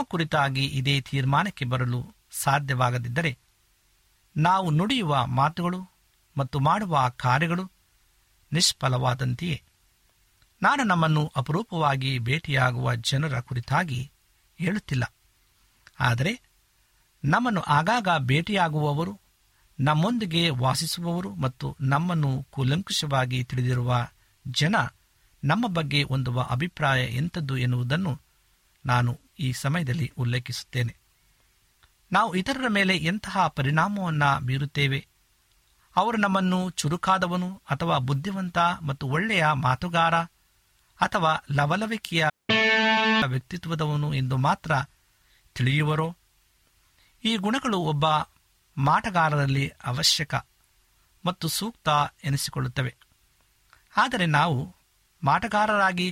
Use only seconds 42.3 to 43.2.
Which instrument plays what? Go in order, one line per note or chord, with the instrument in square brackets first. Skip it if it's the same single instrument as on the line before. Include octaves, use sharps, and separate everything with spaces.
[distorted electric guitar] A3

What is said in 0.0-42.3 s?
ಕುರಿತಾಗಿ ಇದೇ ತೀರ್ಮಾನಕ್ಕೆ ಬರಲು ಸಾಧ್ಯವಾಗದಿದ್ದರೆ ನಾವು ನುಡಿಯುವ ಮಾತುಗಳು ಮತ್ತು ಮಾಡುವ ಕಾರ್ಯಗಳು ನಿಷ್ಫಲವಾದಂತೆಯೇ. ನಾನು ನಮ್ಮನ್ನು ಅಪರೂಪವಾಗಿ ಭೇಟಿಯಾಗುವ ಜನರ ಕುರಿತಾಗಿ ಹೇಳುತ್ತಿಲ್ಲ. ಆದರೆ ನಮ್ಮನ್ನು ಆಗಾಗ ಭೇಟಿಯಾಗುವವರು, ನಮ್ಮೊಂದಿಗೆ ವಾಸಿಸುವವರು ಮತ್ತು ನಮ್ಮನ್ನು ಕೂಲಂಕುಷವಾಗಿ ತಿಳಿದಿರುವ ಜನ ನಮ್ಮ ಬಗ್ಗೆ ಹೊಂದುವ ಅಭಿಪ್ರಾಯ ಎಂಥದ್ದು ಎನ್ನುವುದನ್ನು ನಾನು ಈ ಸಮಯದಲ್ಲಿ ಉಲ್ಲೇಖಿಸುತ್ತೇನೆ. ನಾವು ಇತರರ ಮೇಲೆ ಎಂತಹ ಪರಿಣಾಮವನ್ನು ಬೀರುತ್ತೇವೆ? ಅವರು ನಮ್ಮನ್ನು ಚುರುಕಾದವನು ಅಥವಾ ಬುದ್ಧಿವಂತ ಮತ್ತು ಒಳ್ಳೆಯ ಮಾತುಗಾರ? ಅಥವಾ ಲವಲವಿಕೆಯ